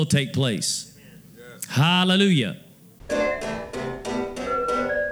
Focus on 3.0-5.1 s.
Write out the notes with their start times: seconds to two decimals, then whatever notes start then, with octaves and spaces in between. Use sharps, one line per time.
3.09 F#3 A3 D4 A4 C5 D5
3.20 F#5
3.30 E5
3.41 G2 E3 A3
3.73 D2 C3 E3
4.05 A2 G3 B3 E4
4.36 F#2 F#3 C4
4.47 B4
4.58 B4
4.68 C3 G3 B3 B4
4.79 C5
4.89 D5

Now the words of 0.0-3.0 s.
take place. Yes. Hallelujah.